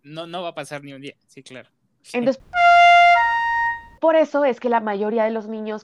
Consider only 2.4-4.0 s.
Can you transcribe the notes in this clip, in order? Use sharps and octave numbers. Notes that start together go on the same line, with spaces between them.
F5
A#5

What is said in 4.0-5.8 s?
por eso es que la mayoría de los niños